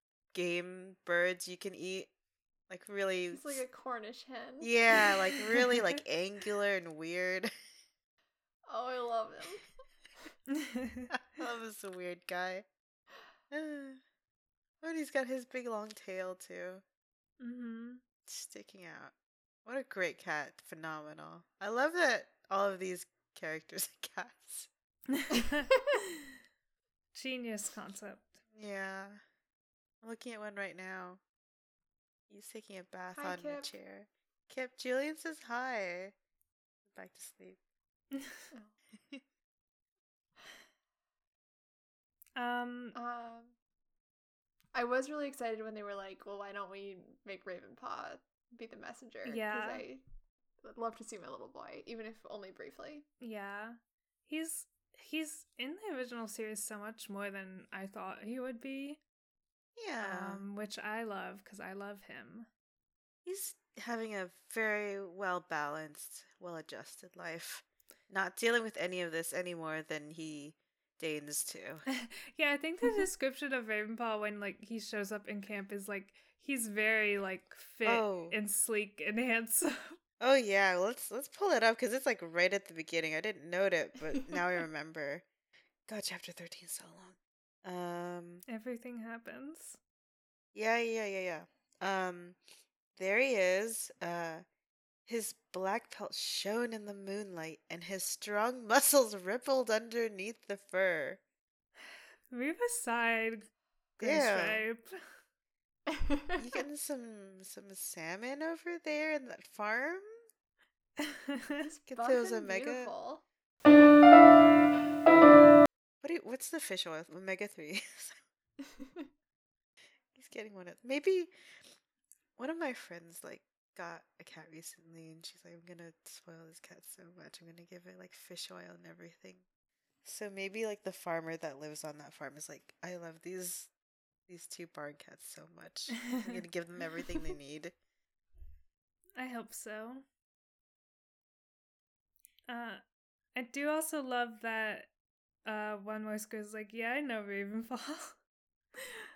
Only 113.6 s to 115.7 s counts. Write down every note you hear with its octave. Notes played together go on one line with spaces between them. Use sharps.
D4 D5
F5
E4 E5
E4 E5
D4 D5